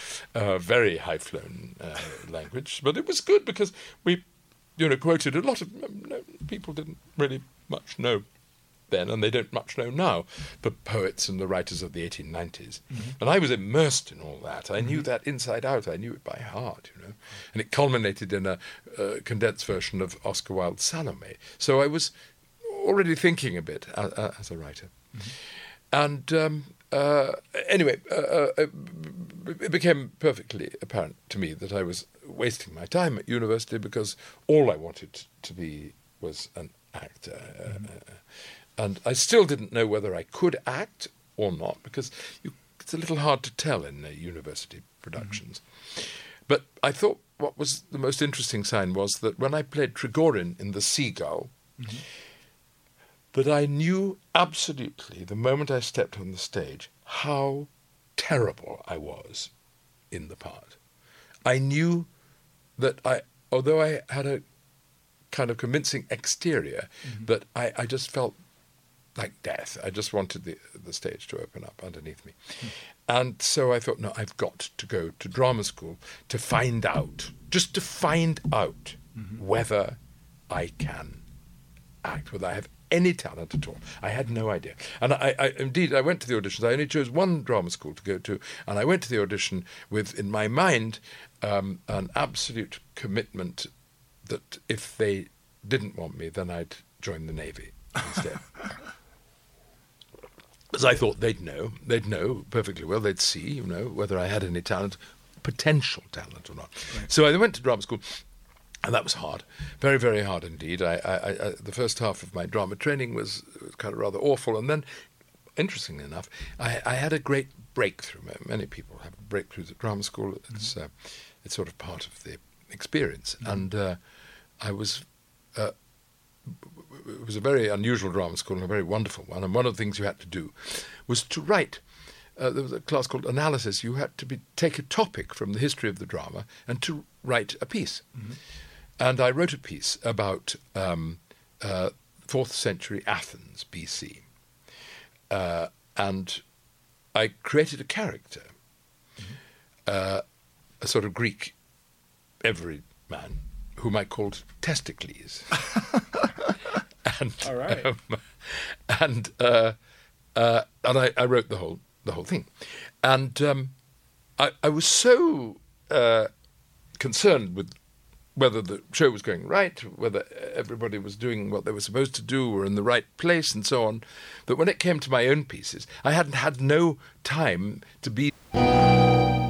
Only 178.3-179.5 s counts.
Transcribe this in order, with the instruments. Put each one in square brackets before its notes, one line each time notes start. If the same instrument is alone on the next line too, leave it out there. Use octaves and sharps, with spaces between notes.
[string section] B1 G5 [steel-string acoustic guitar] A#2 B3 D#4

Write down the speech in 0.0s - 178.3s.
uh, very high flown uh, language, but it was good because we, you know, quoted a lot of um, no, people didn't really much know then, and they don't much know now, but poets and the writers of the 1890s. And I was immersed in all that. I knew that inside out. I knew it by heart, you know. And it culminated in a uh, condensed version of Oscar Wilde's Salome. So I was already thinking a bit uh, uh, as a writer. And um, uh, anyway, uh, uh, it became perfectly apparent to me that I was wasting my time at university because all I wanted to be was an actor. Uh, and I still didn't know whether I could act or not because you, it's a little hard to tell in uh, university productions. But I thought what was the most interesting sign was that when I played Trigorin in The Seagull, that I knew absolutely the moment I stepped on the stage how terrible I was in the part. I knew that I, although I had a kind of convincing exterior, mm-hmm. that I, I just felt like death. I just wanted the the stage to open up underneath me, hmm. and so I thought, no, I've got to go to drama school to find out, just to find out mm-hmm. whether I can act, whether I have any talent at all. I had no idea. And I, I indeed I went to the auditions. I only chose one drama school to go to, and I went to the audition with in my mind um, an absolute commitment that if they didn't want me, then I'd join the navy instead. As I thought they'd know, they'd know perfectly well. They'd see, you know, whether I had any talent, potential talent or not. So I went to drama school, and that was hard, very, very hard indeed. I, I, I, the first half of my drama training was, kind of rather awful, and then, interestingly enough, I, I had a great breakthrough. Many people have breakthroughs at drama school. It's uh, it's sort of part of the experience, and uh, I was. Uh, it was a very unusual drama school and a very wonderful one. And one of the things you had to do was to write. Uh, there was a class called analysis. You had to be, take a topic from the history of the drama and to write a piece. And I wrote a piece about um, uh, fourth century Athens BC, uh, and I created a character, uh, a sort of Greek everyman, whom I called Testicles. and All right. um, and uh, uh, and I, I wrote the whole the whole thing, and um, I, I was so uh, concerned with whether the show was going right, whether everybody was doing what they were supposed to do, or in the right place, and so on. But when it came to my own pieces, I hadn't had no time to be